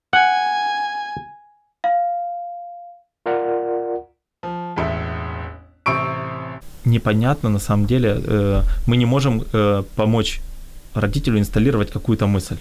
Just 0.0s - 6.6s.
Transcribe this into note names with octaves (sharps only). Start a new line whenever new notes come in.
F#5 G#5
F5
F4 A#4 D5 F#5
F3
E1 A1 E5
A1 C3 C4 C#6 D7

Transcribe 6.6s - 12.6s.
непонятно, на самом деле, э, мы не можем э, помочь родителю инсталлировать какую-то мысль.